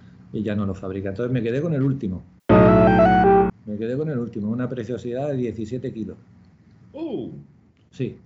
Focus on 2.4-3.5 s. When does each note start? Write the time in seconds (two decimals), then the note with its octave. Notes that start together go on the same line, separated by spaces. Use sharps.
2.49 B1 A2 F#3 D#5
2.68 E5
2.87 G5
2.99 E5
3.06 F#5
3.24 G4